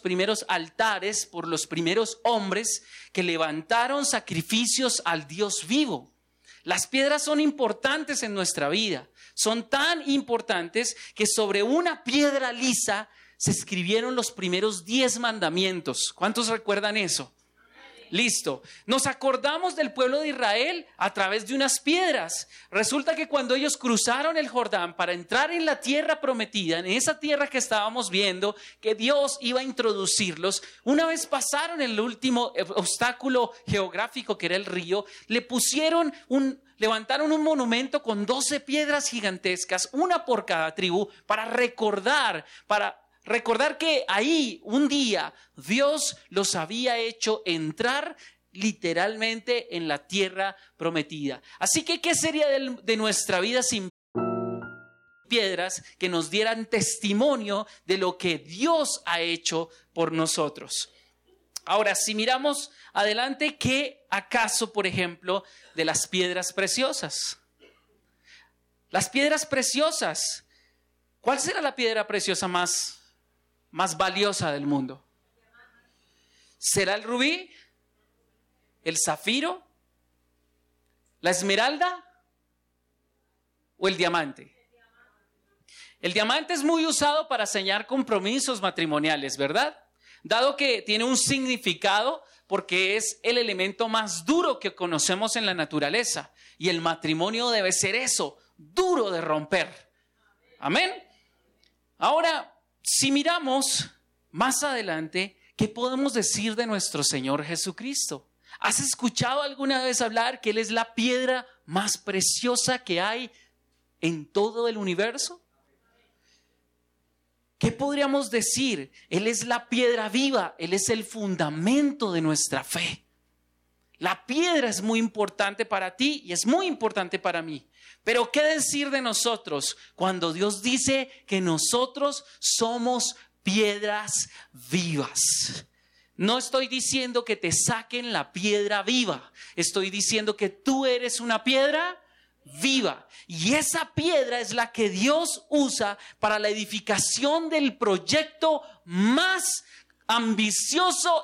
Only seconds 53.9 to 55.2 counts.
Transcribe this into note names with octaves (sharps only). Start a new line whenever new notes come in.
A#2 F#3 E5 E6
F6